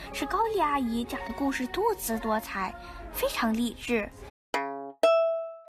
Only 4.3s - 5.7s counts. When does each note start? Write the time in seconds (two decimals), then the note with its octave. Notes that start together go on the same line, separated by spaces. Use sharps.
4.54 C#3
5.03 E5